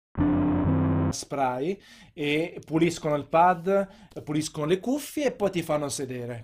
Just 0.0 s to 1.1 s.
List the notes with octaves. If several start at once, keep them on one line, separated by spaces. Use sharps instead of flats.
F#1 F2 G#2 D4
F#2 D#3 C4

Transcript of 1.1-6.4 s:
spray e puliscono il pad, puliscono le cuffie e poi ti fanno sedere.